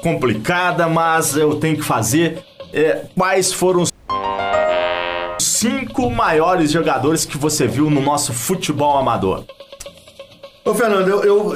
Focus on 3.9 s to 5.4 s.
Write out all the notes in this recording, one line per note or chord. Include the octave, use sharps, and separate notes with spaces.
G2 C6
A#5
F5
D#5
F2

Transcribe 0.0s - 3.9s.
complicada, mas eu tenho que fazer. É, quais foram os